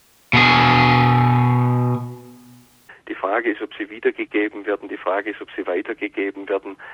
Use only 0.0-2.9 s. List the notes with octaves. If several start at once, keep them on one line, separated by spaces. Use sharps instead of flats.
B2 G#4